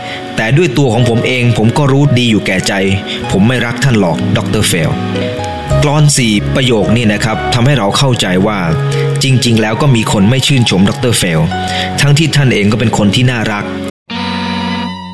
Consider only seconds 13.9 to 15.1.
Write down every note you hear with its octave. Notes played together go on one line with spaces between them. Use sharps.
F#2 A#3 B3 A#5 B5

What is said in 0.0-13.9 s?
แต่ด้วยตัวของผมเองผมก็รู้ดีอยู่แก่ใจผมไม่รักท่านหรอกดรเฟลกรอนสี่ประโยคนี้นะครับทำให้เราเข้าใจว่าจริง ๆ แล้วก็มีคนไม่ชื่นชมดรเฟลทั้งที่ท่านเองก็เป็นคนที่น่ารัก